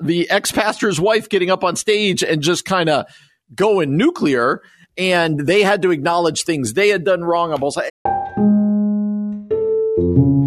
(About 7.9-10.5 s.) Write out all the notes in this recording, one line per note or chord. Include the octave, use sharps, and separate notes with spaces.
G5
G#3
A4
F2
C#3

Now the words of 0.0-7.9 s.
The ex pastor's wife getting up on stage and just kind of going nuclear. And they had to acknowledge things they had done wrong on both sides.